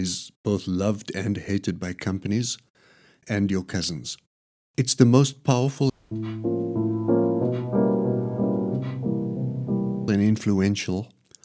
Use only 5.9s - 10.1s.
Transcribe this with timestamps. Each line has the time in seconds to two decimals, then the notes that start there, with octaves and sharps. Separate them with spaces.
6.11 A2
6.44 F3 A#3 C#4 F4
6.75 A2
7.08 F3 A#3 C#4 F4
7.41 B2
7.73 G3 A#3 C#4 E4
8.05 B2
8.38 G3 A#3 C#4 E4
8.71 C3
9.03 E3 G3 A#3
9.36 C3
9.67 E3 G3 A#3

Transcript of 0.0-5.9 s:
is both loved and hated by companies and your cousins. It's the most powerful